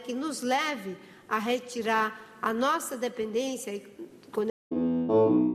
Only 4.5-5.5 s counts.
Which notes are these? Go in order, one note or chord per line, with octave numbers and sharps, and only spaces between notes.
E2
A2
B1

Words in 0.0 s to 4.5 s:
que nos leve a retirar a nossa dependência quando